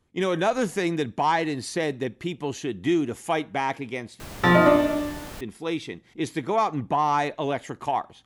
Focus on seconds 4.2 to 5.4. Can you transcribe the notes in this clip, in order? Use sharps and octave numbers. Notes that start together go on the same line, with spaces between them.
F3
D#4
D4